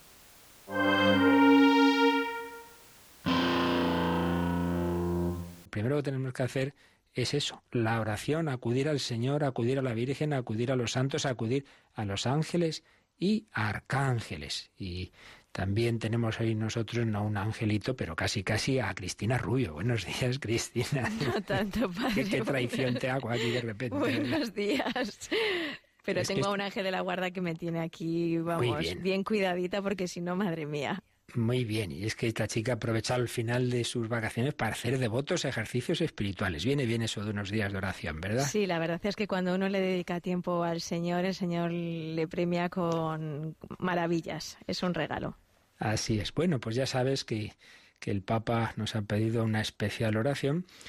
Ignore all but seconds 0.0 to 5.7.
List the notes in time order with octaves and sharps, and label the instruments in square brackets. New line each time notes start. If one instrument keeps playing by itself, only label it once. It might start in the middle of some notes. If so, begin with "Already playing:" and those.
[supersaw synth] G2 C5 G6
[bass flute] C#4 [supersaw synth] A#4
[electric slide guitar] F2 C4 B4